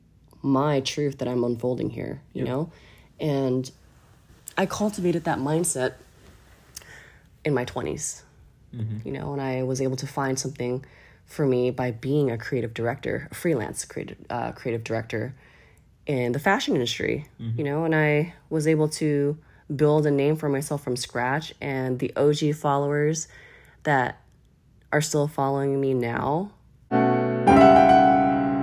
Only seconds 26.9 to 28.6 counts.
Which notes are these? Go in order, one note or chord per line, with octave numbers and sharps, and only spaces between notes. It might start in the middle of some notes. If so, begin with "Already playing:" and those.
Already playing: B2 A3 C#4 F#5
C#2 C#3 G3 G5
E5
F#5
G5
F#5